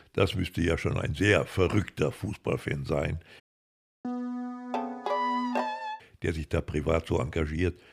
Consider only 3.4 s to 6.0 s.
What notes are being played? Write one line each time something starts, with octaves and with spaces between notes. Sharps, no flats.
B3
C#3 C4 A4
G#4 D5 B5
C5 D#5 A5 B5